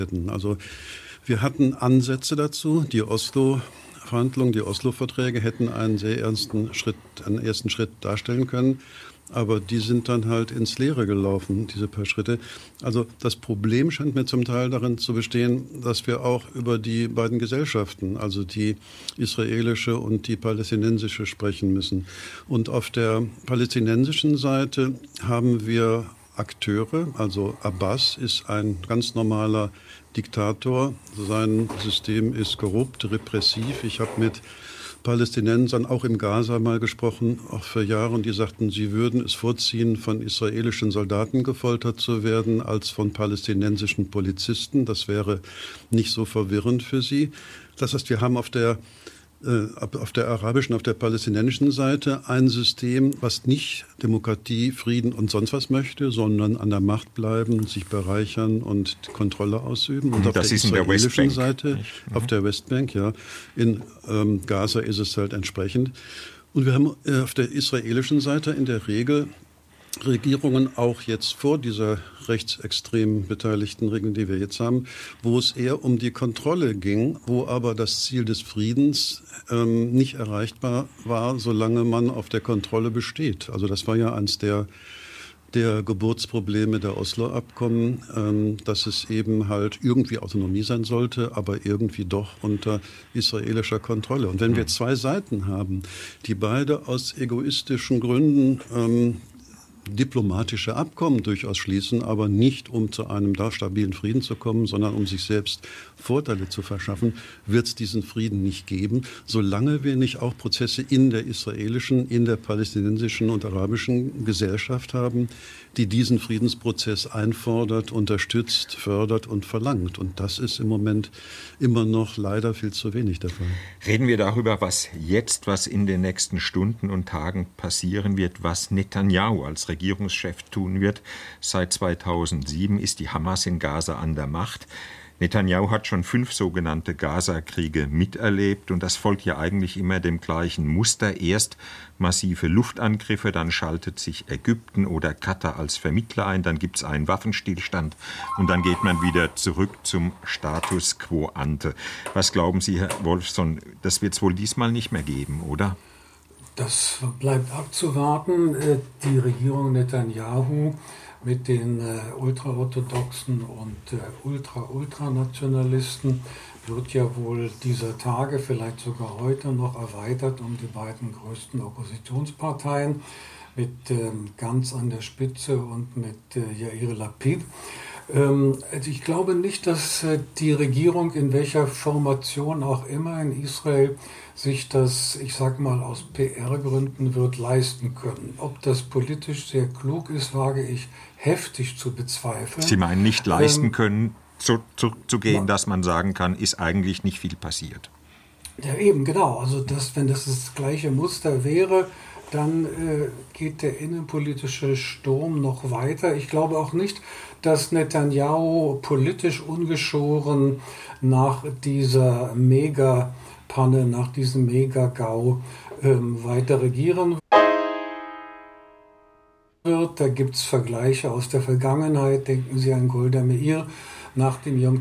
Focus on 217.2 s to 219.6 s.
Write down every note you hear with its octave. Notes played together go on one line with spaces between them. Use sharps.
D#4 E4 G#4 C5 D#5 G#5